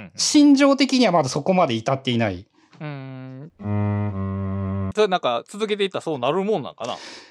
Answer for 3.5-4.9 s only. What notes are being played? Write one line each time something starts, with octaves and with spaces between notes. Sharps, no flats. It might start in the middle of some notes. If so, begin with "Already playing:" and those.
G#2
G2